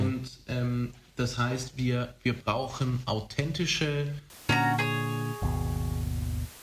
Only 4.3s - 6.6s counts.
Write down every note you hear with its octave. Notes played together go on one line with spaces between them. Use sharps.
A#2 D3 C#4 F#4 A#5
G#4 C#5
G#1 D#2 B2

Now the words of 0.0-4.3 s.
Und ähm, das heißt, wir, wir brauchen authentische